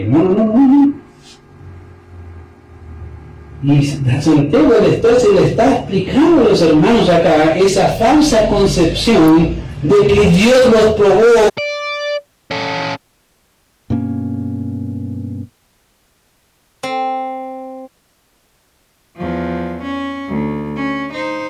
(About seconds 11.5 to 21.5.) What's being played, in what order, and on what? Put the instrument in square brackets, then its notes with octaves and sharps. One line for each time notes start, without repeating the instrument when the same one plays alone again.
[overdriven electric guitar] D5
C#4 A4
[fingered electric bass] G2 B2 A#3 C#4
[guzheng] C4
[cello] E2 F3
C#4
D2
C#4
D#4 C5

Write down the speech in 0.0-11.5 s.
No, no, no, no, no. Y Santiago le está, se le está explicando a los hermanos acá esa falsa concepción de que Dios los probó